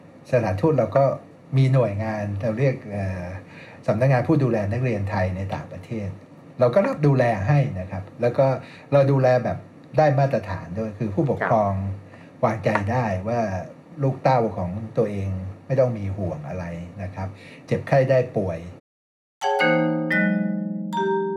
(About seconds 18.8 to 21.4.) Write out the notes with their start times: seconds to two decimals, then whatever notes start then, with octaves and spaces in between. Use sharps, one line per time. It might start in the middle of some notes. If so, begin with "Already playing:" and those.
19.41 G#4 C#5 F#5 G5 A5
19.59 E3 A#3 D#4 C5 F#6
20.11 F#3 G#3 D#5 F#6
20.93 G4 A#5